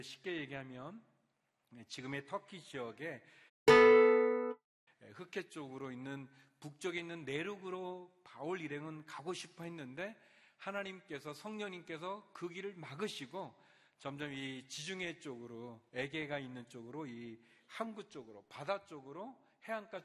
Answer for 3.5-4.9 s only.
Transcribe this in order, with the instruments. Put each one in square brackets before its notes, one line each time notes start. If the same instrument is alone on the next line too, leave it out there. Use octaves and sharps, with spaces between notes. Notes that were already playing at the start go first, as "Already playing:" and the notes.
[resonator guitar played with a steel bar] B3 A4